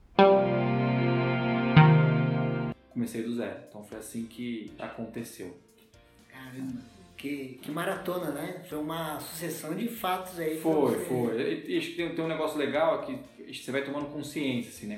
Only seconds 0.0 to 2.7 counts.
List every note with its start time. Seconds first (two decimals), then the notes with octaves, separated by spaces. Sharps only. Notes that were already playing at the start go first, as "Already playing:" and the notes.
0.17 C3 F3 G3 A#3 F4
1.76 D#3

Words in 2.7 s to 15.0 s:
comecei do zero. Então foi assim que aconteceu. Caramba, que, que maratona, né? Foi uma sucessão de fatos aí. Foi, foi. E, que tem, tem um negócio legal que você vai tomando consciência, assim, né?